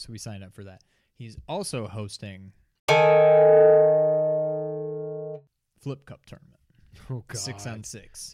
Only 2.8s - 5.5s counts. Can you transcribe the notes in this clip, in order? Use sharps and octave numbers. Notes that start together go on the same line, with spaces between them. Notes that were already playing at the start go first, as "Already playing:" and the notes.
D#3 A4 G#5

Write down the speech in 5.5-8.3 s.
Flip Cup tournament. Oh God. Six on six.